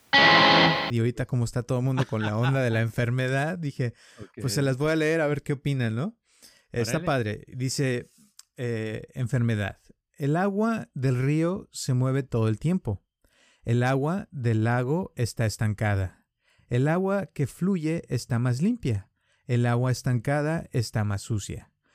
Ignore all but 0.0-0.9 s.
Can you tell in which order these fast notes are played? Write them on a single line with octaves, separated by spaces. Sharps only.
C#4 G#3 E3 C4